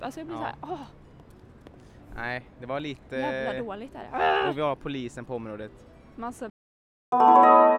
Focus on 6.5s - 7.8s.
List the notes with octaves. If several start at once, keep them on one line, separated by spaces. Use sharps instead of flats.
B3
A3
E4
C#5
D#5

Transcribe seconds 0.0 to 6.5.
Alltså jag blir Ja. så här, åh, Nej, det var lite... jävla dåligt är Och vi har polisen på området Massa